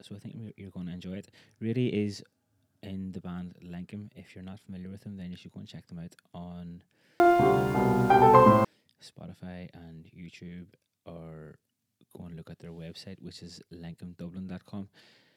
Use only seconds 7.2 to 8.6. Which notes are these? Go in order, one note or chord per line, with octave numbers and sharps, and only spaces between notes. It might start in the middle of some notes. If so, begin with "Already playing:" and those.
Already playing: F4 F5
D2 C3 G3
C2 B2 G3
C2 B2 G3 G4 G5
A4 A5
C5 C6
A2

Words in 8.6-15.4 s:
Spotify and YouTube or go and look at their website, which is lankumdublin.com.